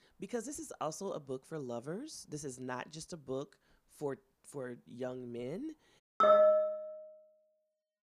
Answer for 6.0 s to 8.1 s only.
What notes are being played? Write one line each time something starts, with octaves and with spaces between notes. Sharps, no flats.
D#5 E6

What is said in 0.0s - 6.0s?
because this is also a book for lovers. This is not just a book for for young men.